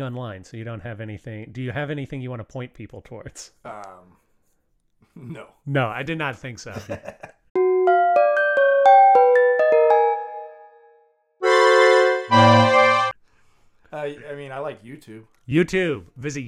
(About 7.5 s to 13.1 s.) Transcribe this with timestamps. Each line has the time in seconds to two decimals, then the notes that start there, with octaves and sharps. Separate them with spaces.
7.55 F#4
7.87 F5
8.16 D5
8.37 G6
8.57 C#5
8.86 G5
9.15 B4
9.36 A6
9.59 D#5
9.72 A#4
9.90 G#5
11.43 F#4 A4 C5 B5 C6 A6
12.31 A2 A#3 C5 D5 G5 B5
12.73 C6 D6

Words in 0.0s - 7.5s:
online, so you don't have anything. Do you have anything you want to point people towards? Um, No. No, I did not think so.